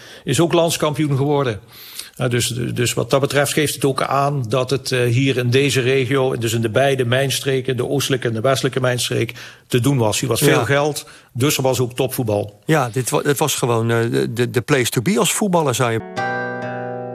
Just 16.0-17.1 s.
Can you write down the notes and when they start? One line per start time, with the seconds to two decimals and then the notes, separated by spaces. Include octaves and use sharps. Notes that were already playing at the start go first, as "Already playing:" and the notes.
Already playing: F#3 A3
16.16 B2 G4
16.62 B2